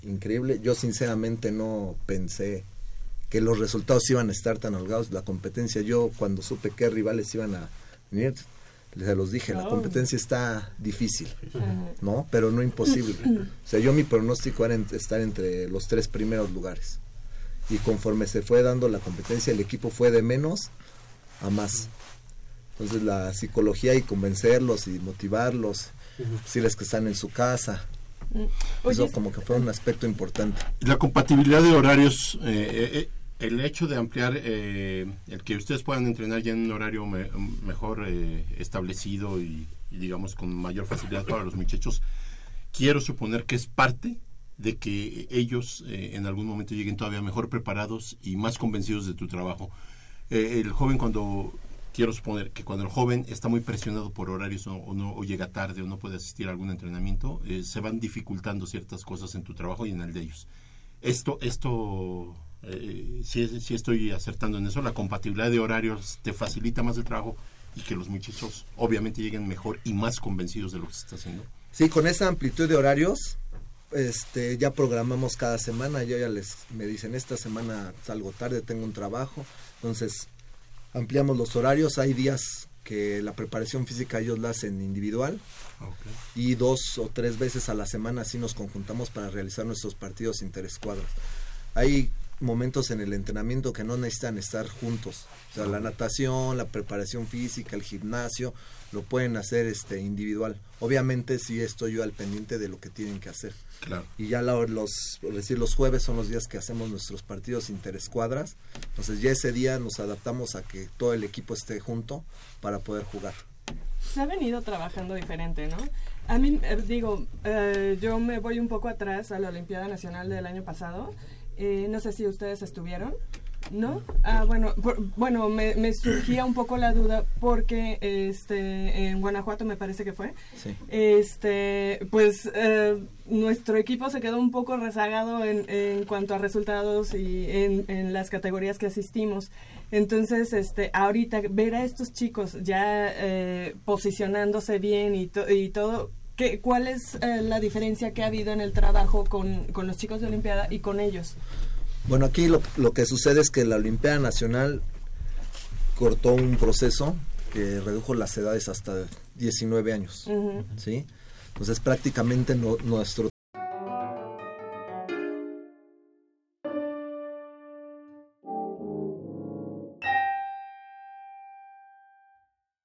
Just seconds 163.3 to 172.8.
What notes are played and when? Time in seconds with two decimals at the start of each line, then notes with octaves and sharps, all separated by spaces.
163.54 F#4
163.71 G3
163.86 B3
164.00 A#2
164.16 A3
164.39 D#5
164.59 A4
164.72 D#5
164.88 F#3
165.09 D4 F4 G#4 D#5
166.64 D4 D5
168.43 F#3 A3 C#4 D#4 G4
168.77 D#2 G#3
169.15 G#2 D3 E3 F3 A#3 C#4
170.02 G5 A#6 E7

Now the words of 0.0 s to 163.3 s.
increíble. Yo sinceramente no pensé que los resultados iban a estar tan holgados. La competencia, yo cuando supe qué rivales iban a venir, les los dije, la oh. competencia está difícil, ¿no? Pero no imposible. O sea, yo mi pronóstico era estar entre los tres primeros lugares. Y conforme se fue dando la competencia, el equipo fue de menos a más. Entonces la psicología y convencerlos y motivarlos, decirles que están en su casa. Eso como que fue un aspecto importante. La compatibilidad de horarios eh, eh, eh el hecho de ampliar eh, el que ustedes puedan entrenar ya en un horario mejor eh, establecido y, digamos con mayor facilidad para los muchachos, quiero suponer que es parte de que ellos eh, en algún momento lleguen todavía mejor preparados y más convencidos de tu trabajo. el joven cuando quiero suponer que cuando el joven está muy presionado por horarios o, no o llega tarde o no puede asistir a algún entrenamiento, se van dificultando ciertas cosas en tu trabajo y en el de ellos. Esto, esto eh, si, estoy acertando en eso, la compatibilidad de horarios te facilita más el trabajo y que los muchachos obviamente lleguen mejor y más convencidos de lo que se está haciendo. Sí, con esa amplitud de horarios, este, ya programamos cada semana, yo ya les me dicen esta semana salgo tarde, tengo un trabajo, entonces ampliamos los horarios, hay días que la preparación física ellos la hacen individual y dos o tres veces a la semana así nos conjuntamos para realizar nuestros partidos interescuadros. Hay momentos en el entrenamiento que no necesitan estar juntos. O sea, la natación, la preparación física, el gimnasio, lo pueden hacer este individual. Obviamente sí estoy yo al pendiente de lo que tienen que hacer. Claro. Y ya los, decir, los jueves son los días que hacemos nuestros partidos interescuadras. Entonces ya ese día nos adaptamos a que todo el equipo esté junto para poder jugar. Se ha venido trabajando diferente, ¿no? A mí, eh, digo, eh, yo me voy un poco atrás a la Olimpiada Nacional del año pasado eh, no sé si ustedes estuvieron. ¿No? Ah, bueno, bueno, me, me, surgía un poco la duda porque este en Guanajuato me parece que fue. Este, pues eh, nuestro equipo se quedó un poco rezagado en, en cuanto a resultados y en, en, las categorías que asistimos. Entonces, este, ahorita ver a estos chicos ya eh, posicionándose bien y, y todo, ¿Qué, ¿Cuál es eh, la diferencia que ha habido en el trabajo con, con, los chicos de Olimpiada y con ellos? Bueno, aquí lo, lo, que sucede es que la Olimpiada Nacional cortó un proceso que redujo las edades hasta 19 años, ¿sí? Entonces prácticamente nuestro